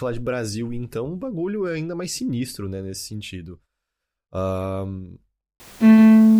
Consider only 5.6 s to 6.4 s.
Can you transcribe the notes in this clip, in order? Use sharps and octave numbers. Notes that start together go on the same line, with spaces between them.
A3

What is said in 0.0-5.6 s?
falar de Brasil, então o bagulho é ainda mais sinistro, né, nesse sentido. Uh,